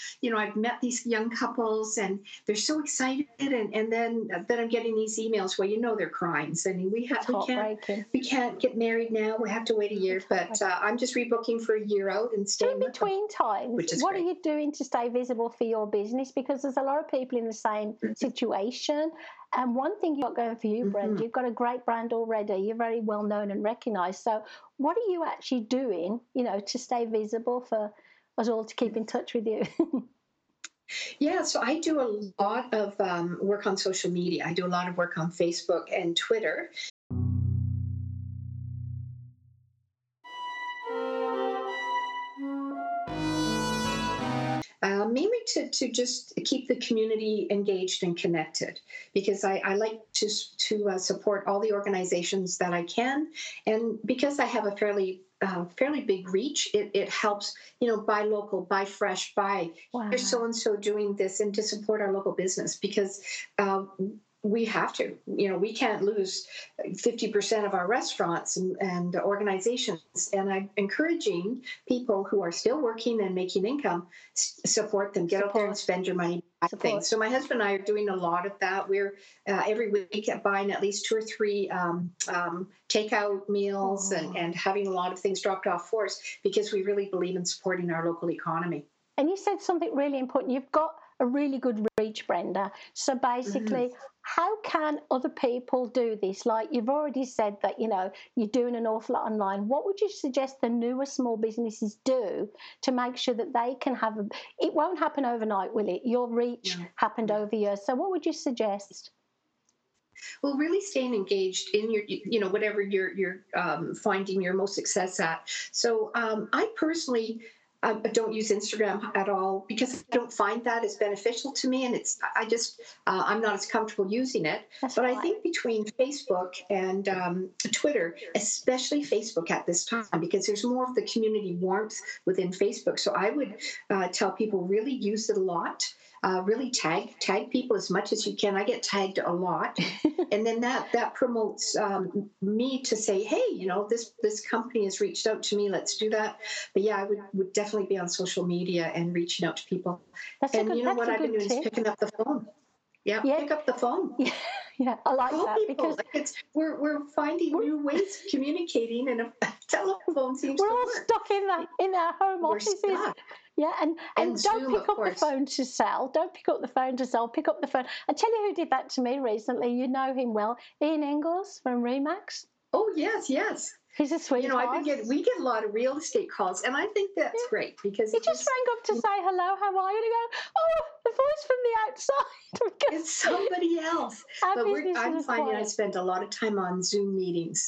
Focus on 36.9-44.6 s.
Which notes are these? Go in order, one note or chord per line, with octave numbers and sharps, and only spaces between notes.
F#2 B2
B5
C4 A#4
C4 G4
B5
C#4
F5
G#1 D#4 B4
A3
G#1 C#5 E6
C3 B3 D#4 G5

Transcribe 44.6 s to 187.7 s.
uh, mainly to, to just keep the community engaged and connected. Because I, I like to to uh, support all the organizations that I can, and because I have a fairly uh, fairly big reach, it, it helps you know buy local, buy fresh, buy wow. here's so and so doing this, and to support our local business because. Uh, we have to. You know, we can't lose 50% of our restaurants and, and organizations. And I'm encouraging people who are still working and making income, s- support them, get out there and spend your money. on Support. Things. So my husband and I are doing a lot of that. We're uh, every week buying at least two or three um, um, takeout meals and, Oh. and having a lot of things dropped off for us because we really believe in supporting our local economy. And you said something really important. You've got a really good reach, Brenda. So basically, Mm-hmm. how can other people do this? Like you've already said that, you know, you're doing an awful lot online. What would you suggest the newer small businesses do to make sure that they can have a it won't happen overnight, will it? Your reach No. happened over years. So what would you suggest? Well, really staying engaged in your, you know, whatever you're you're um, finding your most success at. So um, I personally. I don't use Instagram at all because I don't find that as beneficial to me, and it's I just uh, I'm not as comfortable using it. That's But I think between Facebook and um, Twitter, especially Facebook at this time, because there's more of the community warmth within Facebook. So I would uh, tell people really use it a lot. Uh, really tag tag people as much as you can. I get tagged a lot, and then that that promotes um, me to say, hey, you know, this this company has reached out to me. Let's do that. But yeah, I would would definitely be on social media and reaching out to people. That's and good, you know what I've been doing tip. is picking up the phone. Yeah, yeah, pick up the phone. Yeah, yeah I like Call that people. because like it's we're we're finding we're, new ways of communicating, and a telephone seems we're all work. stuck in that in our home we're offices. Stuck. Yeah, and, and, and don't Zoom, pick up course. the phone to sell. Don't pick up the phone to sell. Pick up the phone. I tell you who did that to me recently. You know him well, Ian Ingles from Remax. Oh yes, yes. He's a sweetheart. You know, I've been getting, we get a lot of real estate calls, and I think that's yeah. great because he just rang up to say hello, how are you? And he go, oh, the voice from the outside. it's somebody else. but I'm finding. I spend a lot of time on Zoom meetings.